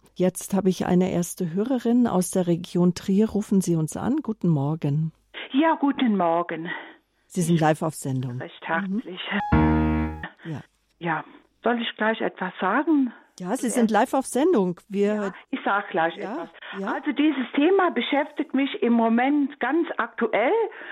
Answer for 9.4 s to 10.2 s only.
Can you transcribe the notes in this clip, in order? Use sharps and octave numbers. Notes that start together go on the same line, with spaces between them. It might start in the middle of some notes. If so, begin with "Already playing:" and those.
Already playing: G#5
D#2 D#3